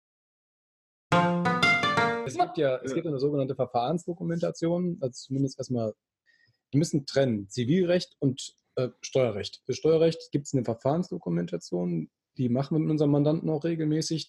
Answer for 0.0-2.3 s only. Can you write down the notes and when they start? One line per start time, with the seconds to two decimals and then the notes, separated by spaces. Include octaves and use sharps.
1.12 F3
1.45 B3
1.63 F5
1.83 D5
1.97 A#3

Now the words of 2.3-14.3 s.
Es, gibt ja, es gibt eine sogenannte Verfahrensdokumentation, also zumindest erstmal, wir müssen trennen, Zivilrecht und äh, Steuerrecht. Für Steuerrecht gibt es eine Verfahrensdokumentation, die machen wir mit unserem Mandanten auch regelmäßig.